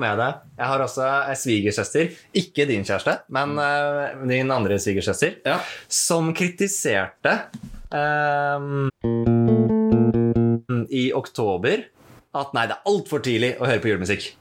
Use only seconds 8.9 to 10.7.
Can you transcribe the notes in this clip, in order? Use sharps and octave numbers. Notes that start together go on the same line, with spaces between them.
A#2
A#2
A3
A3
A#2
A#2
A#2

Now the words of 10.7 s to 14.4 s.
i oktober at nei, det er altfor tidlig å høre på julemusikk.